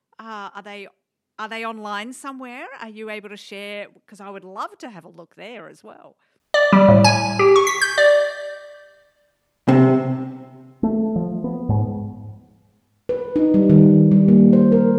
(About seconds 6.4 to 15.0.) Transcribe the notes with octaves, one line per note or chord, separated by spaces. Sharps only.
D5
G3
A2
G#5
G4
C#6
B6
G6
D5
C3
A3
F3
B3
G#2
B4
D#4
G3
D#3
G3
A#3
C5
A#4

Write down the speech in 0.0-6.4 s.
Uh, are they are they online somewhere? Are you able to share because I would love to have a look there as well.